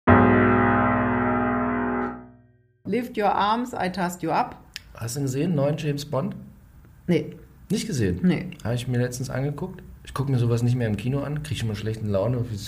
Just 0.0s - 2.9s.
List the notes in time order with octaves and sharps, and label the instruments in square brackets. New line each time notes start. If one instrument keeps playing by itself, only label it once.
[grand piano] B1 G#2 B2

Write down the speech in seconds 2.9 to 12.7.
lift your arms, I tust you up. Hast du ihn gesehen, neuen James Bond? Nee, Nicht gesehen? Nee. Habe ich mir letztens angeguckt. Ich gucke mir sowas nicht mehr im Kino an, kriege immer schlechten Laune für das